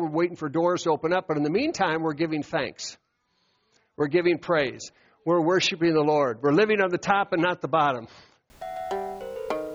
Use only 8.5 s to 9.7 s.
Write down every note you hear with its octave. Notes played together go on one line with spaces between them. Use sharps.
E5 F#5
E5 F#5
G3
A#4 C5
A4 B4
D#3